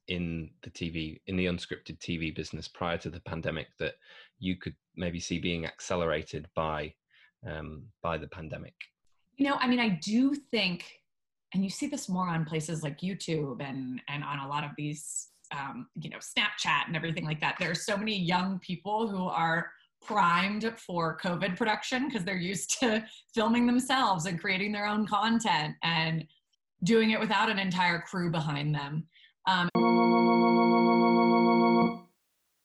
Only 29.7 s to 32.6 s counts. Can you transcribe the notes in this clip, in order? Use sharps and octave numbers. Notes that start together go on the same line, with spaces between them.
F3 A#3 C#6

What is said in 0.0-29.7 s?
in the TV, in the unscripted TV business prior to the pandemic that you could maybe see being accelerated by um, by the pandemic? You know, I mean, I do think, and you see this more on places like YouTube and and on a lot of these, um, you know, Snapchat and everything like that. There are so many young people who are primed for COVID production because they're used to filming themselves and creating their own content and doing it without an entire crew behind them. Um,